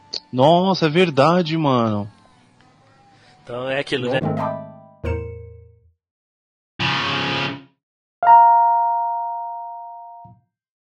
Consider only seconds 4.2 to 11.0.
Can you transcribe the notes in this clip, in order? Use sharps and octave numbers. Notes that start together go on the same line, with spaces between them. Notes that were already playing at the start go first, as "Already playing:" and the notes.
G#2 D#3 G#3 A3 C4
D#5 E5 G5 A5 B5 D6
E2 A2 A#4 C5 C#7 E7
C#3 F3
F5 A#5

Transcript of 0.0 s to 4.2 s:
Nossa, é verdade, mano. Então é aquilo, né?